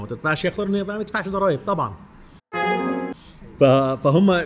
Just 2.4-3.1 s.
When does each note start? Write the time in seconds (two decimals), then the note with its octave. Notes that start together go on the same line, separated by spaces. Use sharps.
2.53 F3 G#4
2.62 F#3
2.71 A#3
2.79 C4
2.87 C#4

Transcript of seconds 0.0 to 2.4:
أو ما تدفعش يختار إنه يبقى ما يدفعش ضرائب طبعا.